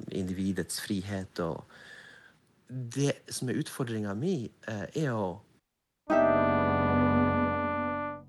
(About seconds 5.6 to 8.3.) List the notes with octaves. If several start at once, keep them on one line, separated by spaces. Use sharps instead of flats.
F#1 G#3 B3 D4 D#4 G4 E5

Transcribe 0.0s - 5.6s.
individets frihet. og Det som er utfordringa mi, er å